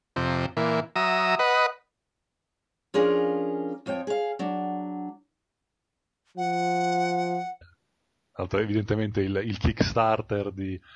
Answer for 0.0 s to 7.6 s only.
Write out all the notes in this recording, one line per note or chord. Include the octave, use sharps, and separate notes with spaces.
F2 C3
A#2 E3
F#3 E5 A#5 D#6
B4 D#5 F#5
F3 C#4 D4 F4 G#4 A#4
F2 F3 C#5 G5
G#4 F5
F#3 D4
F3 F#5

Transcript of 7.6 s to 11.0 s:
Tra l'altro evidentemente il, il Kickstarter di